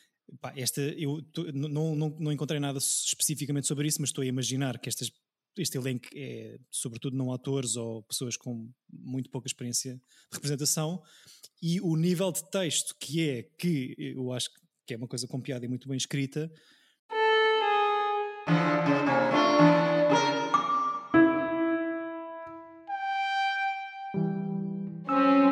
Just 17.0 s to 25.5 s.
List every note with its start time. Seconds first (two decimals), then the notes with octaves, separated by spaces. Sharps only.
17.13 A4
17.63 G#4
18.47 D3 E3 F3
18.86 C#3
19.06 C3 A#3
19.31 A3 D4 F4
19.58 E3 B3 D4
20.09 C#3 G#4 A#4
20.54 D6
21.14 E4
22.90 G5
24.14 E3 G3
25.09 F#3 C4 C#4 E6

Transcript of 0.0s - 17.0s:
pá, esta, eu tô- não, não, não encontrei nada especificamente sobre isso, mas estou a imaginar que estas, este elenco é sobretudo não atores ou pessoas com muito pouca experiência de representação e o nível de texto que é que eu acho que é uma coisa com piada e muito bem escrita